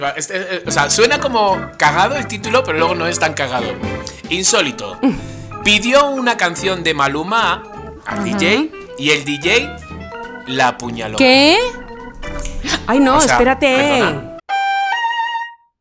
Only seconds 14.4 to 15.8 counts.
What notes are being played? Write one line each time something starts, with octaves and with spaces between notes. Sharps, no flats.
G5
A#5